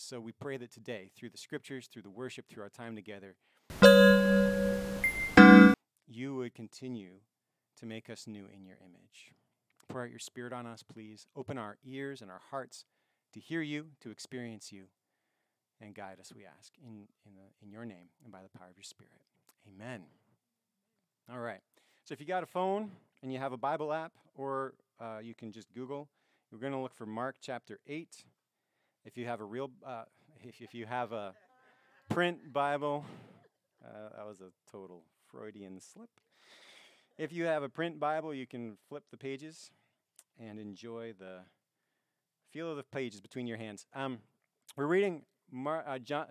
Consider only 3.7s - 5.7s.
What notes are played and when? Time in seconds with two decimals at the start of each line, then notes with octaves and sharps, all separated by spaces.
3.82 G3 B4 C#5 G#6
5.04 C7
5.37 G3 A3 C#4 D#4 B4 F#5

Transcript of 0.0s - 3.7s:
So we pray that today, through the scriptures, through the worship, through our time together,